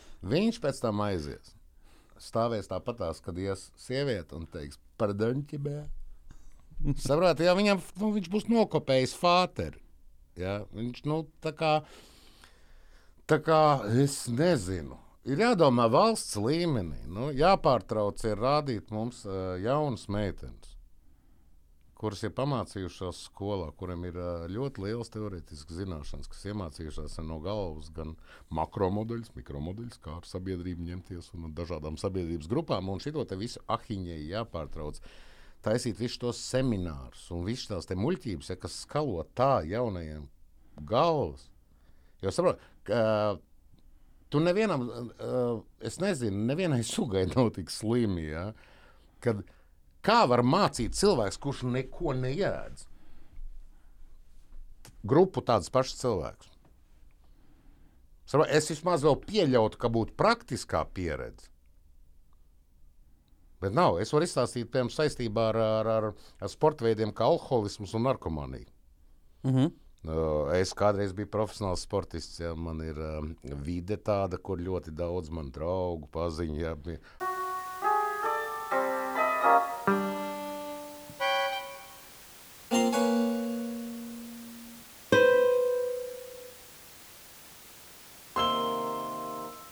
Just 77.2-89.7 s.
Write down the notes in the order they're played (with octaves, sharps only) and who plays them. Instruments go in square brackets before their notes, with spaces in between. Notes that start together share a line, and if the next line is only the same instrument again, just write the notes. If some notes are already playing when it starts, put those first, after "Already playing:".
[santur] F#4
G4 G#4
A4 D5
G3 C4
D#5 E5 A5 B5
G3 A#3 C#4 D#6
[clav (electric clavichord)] G3 [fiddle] D4
[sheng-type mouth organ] C#5 B5 F#6 [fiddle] G5
[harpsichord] A#3 C4 F4 A#5 C6
A#3 B4 C#5 G#5
[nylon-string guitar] B4 C5
[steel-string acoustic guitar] C3 D#3 A#3 [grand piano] C6 E6 G7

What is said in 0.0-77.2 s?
Viņš pēc tam aizies. Stāvēs tāpatās, kad ies sieviete un teiks, par daņķi bē. Saprāt, jā, viņam, nu, viņš būs nokopējis fāteri. Ja? Viņš, nu, tā kā, tā kā, es nezinu. Ir jādomā valsts līmenī. Nu, jāpārtrauc ir rādīt mums uh, jaunas meitenes, kuras ir pamācījušās skolā, kuriem ir uh, ļoti liels teorētisks zināšanas, kas iemācījušās no galvas gan makromodeļus, mikromodeļus, kā ar sabiedrību ņemties un dažādām sabiedrības grupām. Un šito visu ahiņēji jāpārtrauc. Taisīt visus tos seminārus un visas tās muļķības, ja, kas skalo tā jaunajiem galvas. Jo saprot, ka Tu nevienam, uh, es nezinu, nevienai sugai nav tik slimi. Ja? Kad, kā var mācīt cilvēks, kurš neko neēdz? Grupu tādus pašus cilvēkus. Es vismaz vēl pieļautu, ka būtu praktiskā pieredze. Bet nav. Es varu izstāstīt, piemēram, saistībā ar, ar, ar, ar sporta veidiem, kā alkoholisms un narkomānija. Mm -hmm. Es kādreiz biju profesionāls sportists. Ja, man ir um, vide tāda, kur ļoti daudz man draugu, paziņu, ja, bija